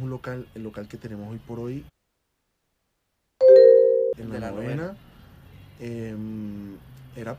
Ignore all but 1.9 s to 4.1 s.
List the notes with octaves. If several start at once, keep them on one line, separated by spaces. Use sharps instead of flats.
C5
G4
A#4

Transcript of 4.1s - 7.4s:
en la, novena. Em, era